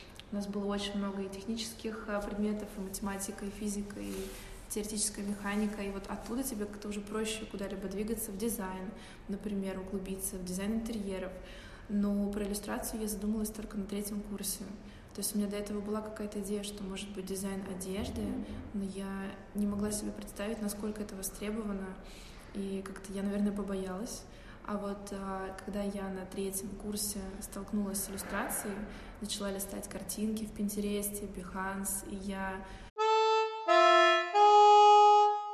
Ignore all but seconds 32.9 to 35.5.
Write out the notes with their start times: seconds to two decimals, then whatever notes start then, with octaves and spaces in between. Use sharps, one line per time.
32.99 A4
33.68 F4 E5
34.35 G#4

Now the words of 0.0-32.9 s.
у нас было очень много и технических а, предметов, и математика, и физика, и теоретическая механика, и вот оттуда тебе как-то уже проще куда-либо двигаться в дизайн, например, углубиться в дизайн интерьеров. Но про иллюстрацию я задумалась только на третьем курсе. То есть у меня до этого была какая-то идея, что может быть дизайн одежды, но я не могла себе представить, насколько это востребовано. И как-то я, наверное, побоялась. А вот а, когда я на третьем курсе столкнулась с иллюстрацией, начала листать картинки в Пинтересте, Behance, и я